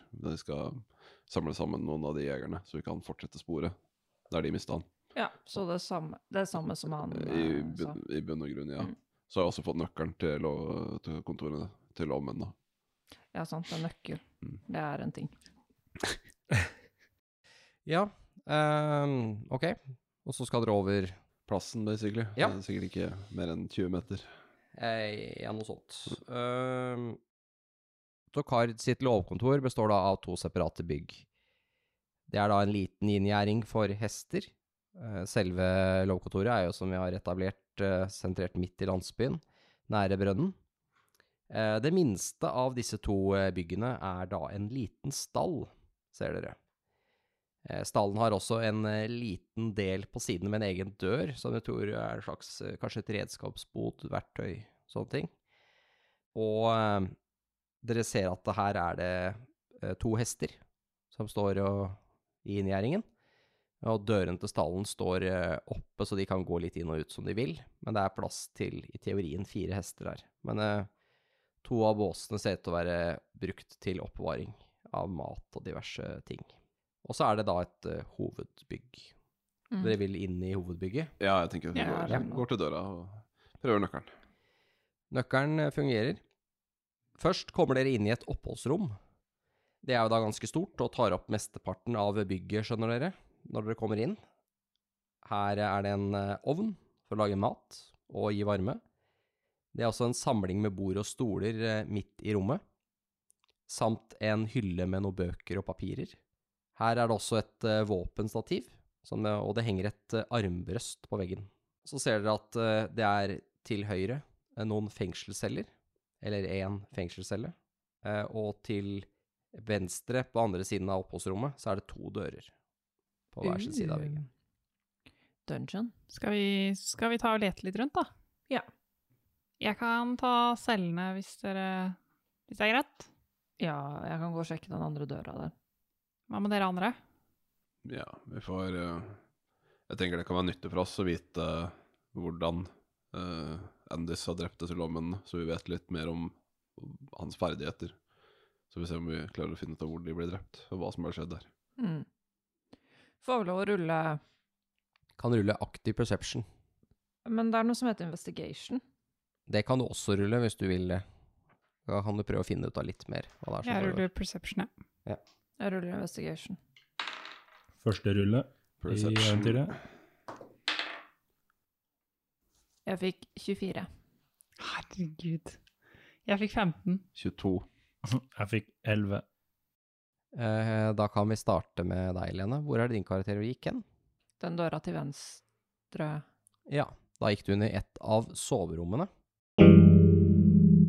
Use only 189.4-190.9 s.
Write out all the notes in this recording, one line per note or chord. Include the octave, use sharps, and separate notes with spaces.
F#2 E3 G3 G#3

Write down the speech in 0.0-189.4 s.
De skal samle sammen noen av de jegerne, så vi kan fortsette sporet der de mista han. Ja, så det samme, det er samme som han I, sa. bunn- I bunn og grunn, ja. Mm. Så har jeg også fått nøkkelen til, lov- til kontorene til lovmennene. Ja, sant, er nøkkel. Mm. Det er en ting. Ja, um, ok. Og så skal dere over Plassen, basically. Ja. Det er sikkert ikke mer enn 20 meter. Eh, ja, noe sånt. Uh, Tokard sitt lovkontor består da av to separate bygg. Det er da en liten inngjerding for hester. Eh, selve lovkontoret er jo, som vi har etablert, eh, sentrert midt i landsbyen, nære brønnen. Eh, det minste av disse to byggene er da en liten stall, ser dere. Stallen har også en liten del på siden med en egen dør, som jeg tror er en slags, kanskje et redskapsbod, verktøy, sånne ting. Og dere ser at her er det to hester som står i inngjerdingen. Og døren til stallen står eh, oppe, så de kan gå litt inn og ut som de vil. Men det er plass til, i teorien, fire hester her. Men eh, to av båsene ser ut til å være brukt til oppbevaring av mat og diverse ting. Og så er det da et uh, hovedbygg. Mm. Dere vil inn i hovedbygget. Ja, jeg tenker vi går, ja. går til døra og prøver nøkkelen. Nøkkelen eh, fungerer. Først kommer dere inn i et oppholdsrom. Det er jo da ganske stort og tar opp mesteparten av bygget, skjønner dere, når dere kommer inn. Her er det en eh, ovn for å lage mat og gi varme. Det er også en samling med bord og stoler eh, midt i rommet, samt en hylle med noen bøker og papirer. Her er det også et eh, våpenstativ, og det henger et armbrøst på veggen. Så ser dere at det er til høyre noen fengselsceller, eller én fengselscelle, og til venstre på andre siden av oppholdsrommet så er det to dører på hver sin side av veggen. Dungeon. Skal vi, skal vi ta og lete litt rundt, da? Ja. Jeg kan ta cellene hvis dere Hvis det er greit? Ja, jeg kan gå og sjekke den andre døra der. Hva med dere andre? Ja, vi får eh, Jeg tenker det kan være nyttig for oss å vite eh, hvordan uh, Andis har drept disse lommene, så vi vet litt mer om hans ferdigheter. Så vi ser om vi klarer å finne ut av hvor de ble drept, og hva som har skjedd der. Mm. Får vel lov å rulle Kan rulle active perception. Men det er noe som heter investigation. Det kan du også rulle hvis du vil det. Da kan du prøve å finne ut av litt mer hva det er som Jeg ruller perception, ja. Jeg ruller investigation. Første rulle i Perception. eventyret. Jeg fikk 24. Herregud. Jeg fikk 15. 22. Jeg fikk 11. Eh, da kan vi starte med deg, Lene. Hvor er det din karakter gikk hen? Den døra til venstre Ja, da gikk du inn i et av soverommene.